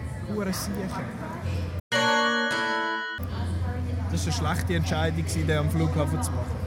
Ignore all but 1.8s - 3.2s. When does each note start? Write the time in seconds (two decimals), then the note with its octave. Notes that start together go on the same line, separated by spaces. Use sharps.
1.92 A#3 D4 C#5 F#6 A#6 F#7
2.51 A3 E4